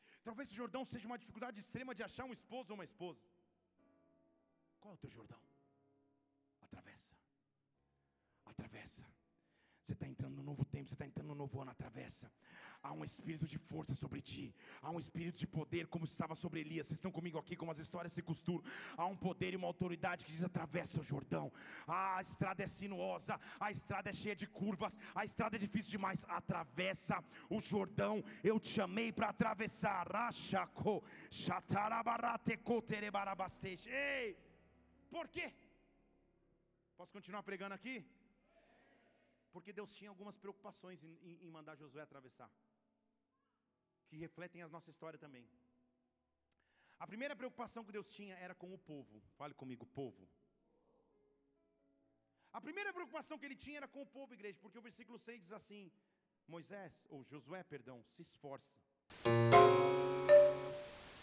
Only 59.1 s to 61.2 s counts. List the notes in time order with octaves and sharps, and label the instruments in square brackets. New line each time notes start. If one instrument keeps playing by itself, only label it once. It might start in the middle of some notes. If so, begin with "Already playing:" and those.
[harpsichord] A#2
[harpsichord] C#3 C4 F#4 [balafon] G#4 F5 C6
[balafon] D5